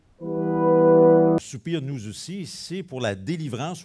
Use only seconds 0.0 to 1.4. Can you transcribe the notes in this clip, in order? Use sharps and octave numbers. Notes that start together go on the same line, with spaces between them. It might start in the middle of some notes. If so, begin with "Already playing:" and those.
E3 G3 B3 B4